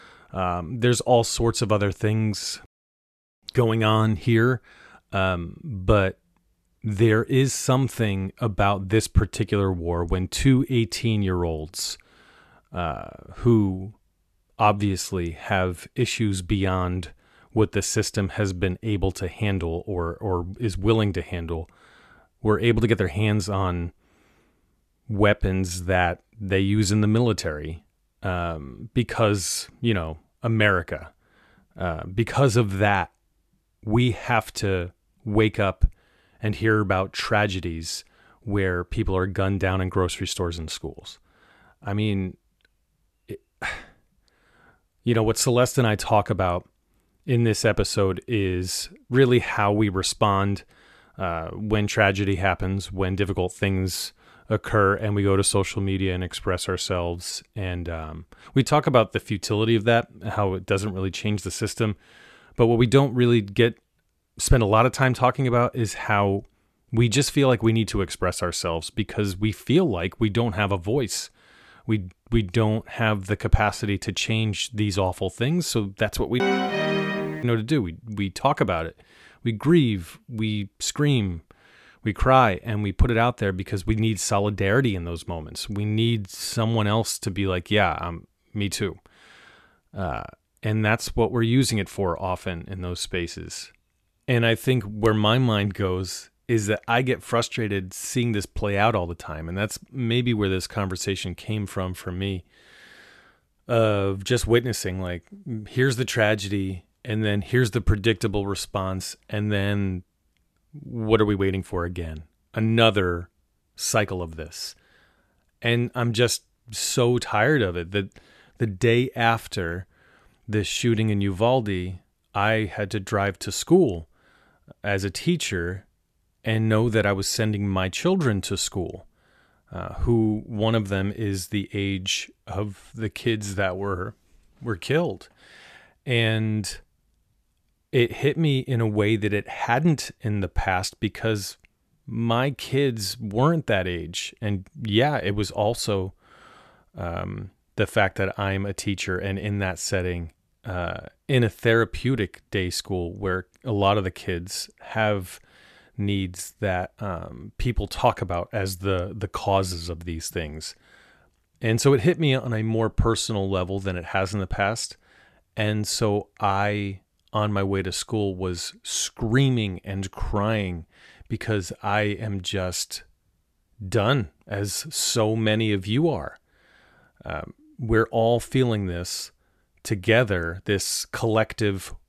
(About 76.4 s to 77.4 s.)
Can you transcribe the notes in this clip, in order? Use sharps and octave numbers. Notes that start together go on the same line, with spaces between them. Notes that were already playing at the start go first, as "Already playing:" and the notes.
Already playing: A#2 G3 C4 F#5
D#3 G3 A#3 D#5
D#3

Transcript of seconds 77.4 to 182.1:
know to do. We we talk about it. We grieve, we scream, we cry and we put it out there because we need solidarity in those moments. We need someone else to be like, "Yeah, um me too." Uh, and that's what we're using it for often in those spaces. And I think where my mind goes is that I get frustrated seeing this play out all the time. And that's maybe where this conversation came from for me of just witnessing like, here's the tragedy, and then here's the predictable response. And then what are we waiting for again? Another cycle of this. And I'm just so tired of it that the day after this shooting in Uvalde, I had to drive to school as a teacher and know that I was sending my children to school, uh, who one of them is the age of the kids that were were killed, and it hit me in a way that it hadn't in the past because my kids weren't that age, and yeah, it was also um, the fact that I'm a teacher and in that setting. Uh, in a therapeutic day school where a lot of the kids have needs that um, people talk about as the the causes of these things. And so it hit me on a more personal level than it has in the past. And so I, on my way to school, was screaming and crying because I am just done, as so many of you are. Um, we're all feeling this together, this collective.